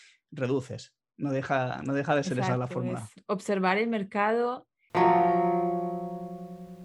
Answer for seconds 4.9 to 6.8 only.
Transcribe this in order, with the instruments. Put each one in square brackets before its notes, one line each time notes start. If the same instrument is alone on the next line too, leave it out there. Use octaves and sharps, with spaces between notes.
[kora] F3 F#3